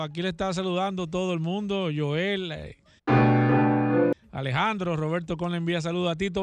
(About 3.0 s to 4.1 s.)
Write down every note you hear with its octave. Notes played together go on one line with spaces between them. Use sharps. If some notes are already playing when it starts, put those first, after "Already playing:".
B2 A3 D4 G4
B2 A3 D4 G4
F3 B3 D4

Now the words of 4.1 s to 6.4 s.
Alejandro, Roberto con le envía saludos a Tito.